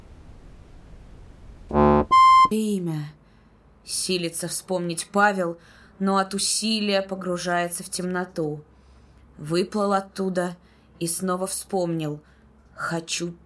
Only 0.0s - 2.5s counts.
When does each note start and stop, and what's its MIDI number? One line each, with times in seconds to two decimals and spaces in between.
1.72 2.00 38
2.12 2.44 84